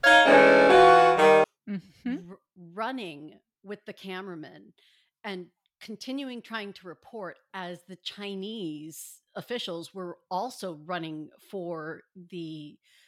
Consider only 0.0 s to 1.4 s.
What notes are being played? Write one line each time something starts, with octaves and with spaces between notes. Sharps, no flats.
D#4 C#5 F5
E3 G#3 A3 C#4 D4
E3 F4 F#4
D#3 G3